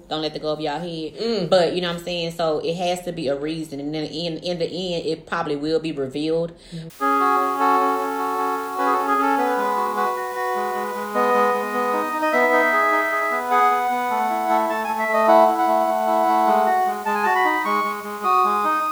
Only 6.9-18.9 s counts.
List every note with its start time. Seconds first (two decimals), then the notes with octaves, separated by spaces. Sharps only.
7.01 C#4 G#4
7.20 F#4
7.40 C#4
7.60 F#4 A4
7.80 C#4
7.99 C#4
8.19 F#4
8.38 C#4
8.58 F#4
8.78 C#4 B4
8.86 G#4
8.93 C#4 A4
9.08 G#4
9.18 C#4 A4
9.38 B3 B4
9.57 G#3
9.77 F#4
9.96 F#4 B4
10.17 F#4
10.35 F#4
10.56 G#3
10.75 G#3
10.95 G#3
11.14 B3 D#5
11.34 G#3
11.54 G#3
11.73 B3
11.93 D#4
12.13 D#4
12.22 D#5
12.32 B3 E5
12.53 D#4
12.73 G#4
12.92 D#4
13.12 G#4
13.31 B3
13.51 G#4 F#5
13.71 B3
13.91 B3
14.10 A3
14.30 E4
14.49 A3
14.69 A3 A5
14.84 A3 G#5
14.99 E5
15.08 A3
15.13 D#5
15.28 E4 F#5
15.48 E4
15.58 F#5
15.68 A3
15.87 A3
16.07 E4
16.27 A3
16.47 G#3
16.67 F#4
16.86 G#3
17.06 G#3 A5
17.15 G#5
17.23 F#4 A5
17.35 B5
17.45 D#4
17.65 G#3 C#6
17.84 G#3
18.04 G#3
18.24 F#4 D#6
18.44 G#3
18.64 D#4